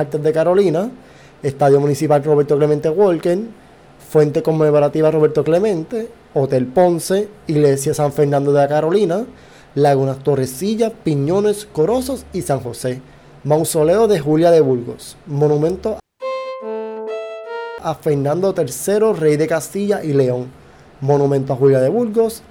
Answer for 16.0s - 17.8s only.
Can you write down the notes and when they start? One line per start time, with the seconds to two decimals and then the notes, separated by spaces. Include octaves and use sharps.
16.22 C5
16.62 A3
17.09 E5
17.46 A#4